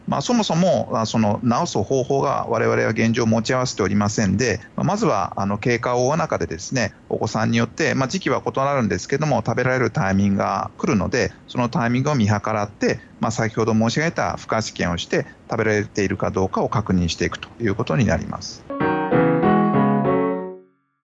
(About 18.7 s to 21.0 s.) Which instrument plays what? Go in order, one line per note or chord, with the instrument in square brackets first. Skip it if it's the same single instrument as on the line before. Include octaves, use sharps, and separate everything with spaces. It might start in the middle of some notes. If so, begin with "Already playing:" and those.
Already playing: [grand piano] C#4
[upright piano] D#3 [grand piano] F#3
[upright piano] C#3 E3 [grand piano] B3
[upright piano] E3 G#3 [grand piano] F#4
[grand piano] C#3 [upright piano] G#3 B3
[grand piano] F#3 [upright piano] A3 C#4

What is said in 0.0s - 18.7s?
まあ、そもそもその治す方法が我々は現状持ち合わせておりませんで、まずはあの経過を追う中でですねお子さんによって、まあ、時期は異なるんですけども食べられるタイミングが来るのでそのタイミングを見計らって、まあ、先ほど申し上げた負荷試験をして食べられているかどうかを確認していくということになります。